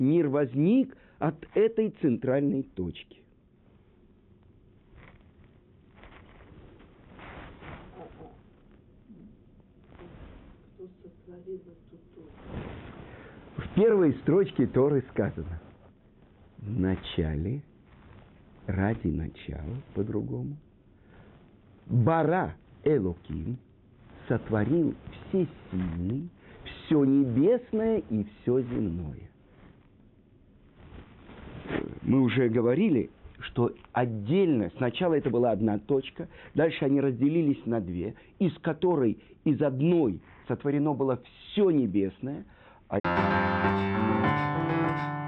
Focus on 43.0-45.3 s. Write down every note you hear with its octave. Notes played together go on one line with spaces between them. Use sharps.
F2
G2
F2
G2
A2
C3
D3
E3
E3
D3